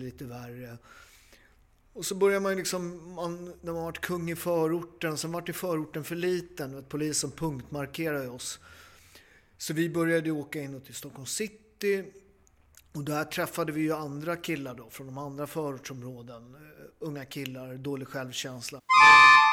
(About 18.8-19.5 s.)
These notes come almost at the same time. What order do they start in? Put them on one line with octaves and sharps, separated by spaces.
C6 D#6 D6 A5